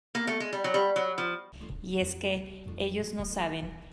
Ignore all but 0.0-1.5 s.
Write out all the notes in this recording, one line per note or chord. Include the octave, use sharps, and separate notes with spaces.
A#3
A3
G#3
G3
F#3
G3
F#3
F3